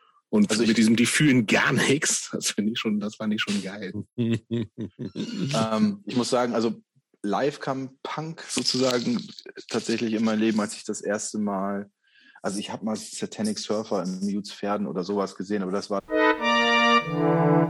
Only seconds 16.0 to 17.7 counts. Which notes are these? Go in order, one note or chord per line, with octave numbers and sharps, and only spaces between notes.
D#4 A4 B4 D#5
A#3 D5 A#5 D6
D3 E3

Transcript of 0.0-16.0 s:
und also mit diesem, die fühlen gar nichts, das finde ich schon, das fand ich schon geil. ähm, ich muss sagen, also live kam Punk sozusagen tatsächlich in mein Leben, als ich das erste Mal also ich habe mal Satanic Surfer in Mutes Pferden oder sowas gesehen, aber das war